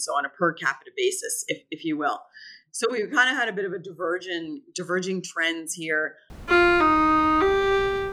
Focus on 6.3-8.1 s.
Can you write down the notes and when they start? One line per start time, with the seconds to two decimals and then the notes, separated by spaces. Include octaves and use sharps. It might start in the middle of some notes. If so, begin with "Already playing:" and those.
6.49 F4
6.81 D#4
7.41 G4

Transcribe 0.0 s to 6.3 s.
So on a per capita basis, if, if you will. So we kind of had a bit of a diverging diverging trends here.